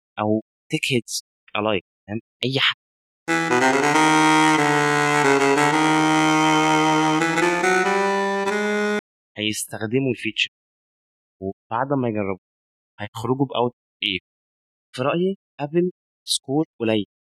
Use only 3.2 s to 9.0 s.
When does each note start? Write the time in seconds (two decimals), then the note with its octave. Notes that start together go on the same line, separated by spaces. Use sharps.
3.29 E3
3.50 B2
3.61 C3
3.73 C#3
3.82 D3
3.94 D#3
4.58 D3
5.24 C#3
5.40 C#3
5.56 D3
5.73 D#3
7.21 E3
7.36 E3
7.42 F3
7.64 F#3
7.85 G3
8.46 G3
8.51 G#3